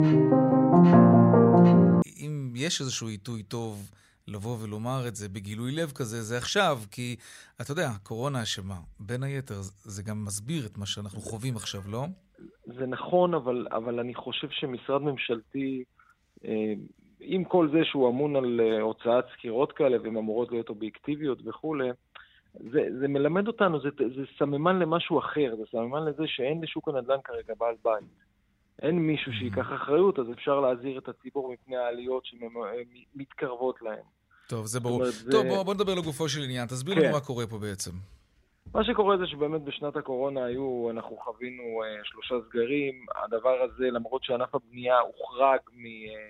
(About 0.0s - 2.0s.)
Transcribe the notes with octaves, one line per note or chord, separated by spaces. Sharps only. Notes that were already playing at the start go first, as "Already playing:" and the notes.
Already playing: D#3 D#4
C3
C4
C4
F3
A#2
A#2
A#3
F3
G2